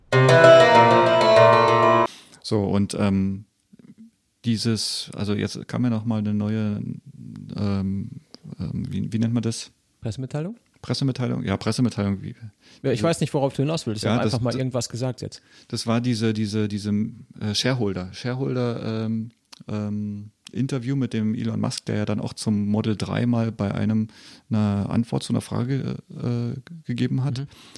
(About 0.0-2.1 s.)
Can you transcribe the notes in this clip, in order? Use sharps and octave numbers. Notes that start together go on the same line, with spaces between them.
C3
E3
E4
A#3
A#2
F3
E4
A3
A#2
A3
A#2
E4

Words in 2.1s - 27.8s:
So, und ähm, dieses, also jetzt kam ja noch mal eine neue, ähm, ähm, wie, wie nennt man das? Pressemitteilung? Pressemitteilung, ja, Pressemitteilung. Wie, ja, ich weiß nicht, worauf du hinaus willst. Ich ja, habe einfach mal irgendwas gesagt jetzt. Das war diese, diese, diese äh, Shareholder, Shareholder ähm, ähm, Interview mit dem Elon Musk, der ja dann auch zum Model 3 mal bei einem eine Antwort zu einer Frage äh, gegeben hat, mhm.